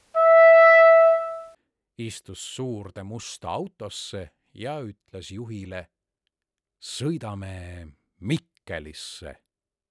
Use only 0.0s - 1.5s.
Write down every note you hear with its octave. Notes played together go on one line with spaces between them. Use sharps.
E5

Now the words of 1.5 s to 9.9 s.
istus suurde musta autosse ja ütles juhile sõidame Mikkelisse